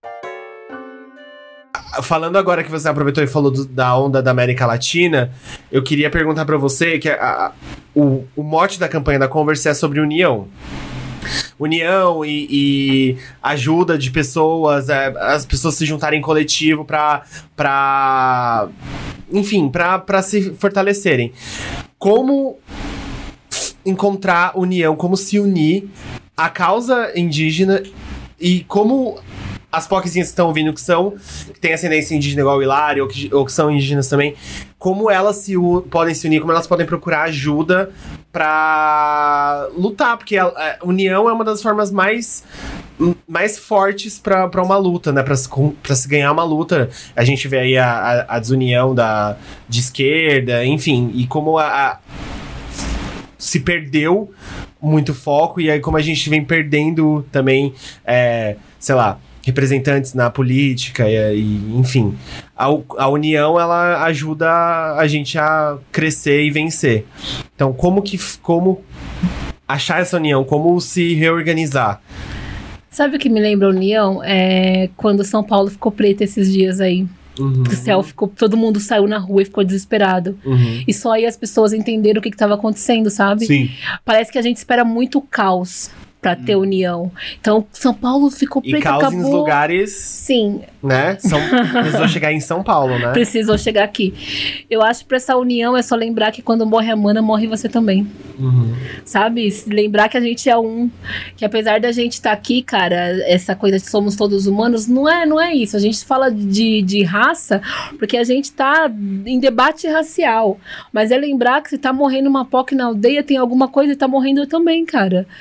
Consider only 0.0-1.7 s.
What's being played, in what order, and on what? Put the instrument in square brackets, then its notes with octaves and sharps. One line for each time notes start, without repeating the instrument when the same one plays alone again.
[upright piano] A#4 D5 G5 [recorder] F5
[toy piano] F#4 F5 E6 [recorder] A4 [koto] C#5
[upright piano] C4 F#6 [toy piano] C#4 D6
[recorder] D5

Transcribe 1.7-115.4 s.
falando agora que você aproveitou e falou do- da onda da América Latina, eu queria perguntar pra você que a- a- o, o mote da campanha da Converse é sobre união união e, e ajuda de pessoas, é, as pessoas se juntarem em coletivo pra, pra enfim, pra se fortalecerem. Como encontrar união, como se unir à causa indígena e como as POCzinhas que estão ouvindo que são, que têm ascendência indígena igual o Hilário, ou que, ou que são indígenas também, como elas se podem se unir, como elas podem procurar ajuda pra lutar, porque a, a união é uma das formas mais mais fortes pra uma luta, né? Pra se, pra se ganhar uma luta. A gente vê aí a, a, desunião da, de esquerda, enfim, e como a- se perdeu muito foco, e aí como a gente vem perdendo também, é, sei lá, representantes na política, e, e, enfim. A, a união, ela ajuda a gente a crescer e vencer. Então, como que, como achar essa união, como se reorganizar? Sabe o que me lembra a União? É quando São Paulo ficou preto esses dias aí. Uhum. O céu ficou. Todo mundo saiu na rua e ficou desesperado. Uhum. E só aí as pessoas entenderam o que estava acontecendo, sabe? Sim. Parece que a gente espera muito caos pra ter união. Então, São Paulo ficou E preto, caos acabou. em lugares, Sim, né? São, precisou chegar em São Paulo, né? precisou chegar aqui. Eu acho que pra essa união é só lembrar que quando morre a mana, morre você também. Uhum. Sabe? Lembrar que a gente é um. Que apesar da gente estar aqui, cara, essa coisa de somos todos humanos, não é, não é isso. A gente fala de, de raça porque a gente tá em debate racial. Mas é lembrar que se tá morrendo uma POC na aldeia, tem alguma coisa e tá morrendo eu também, cara.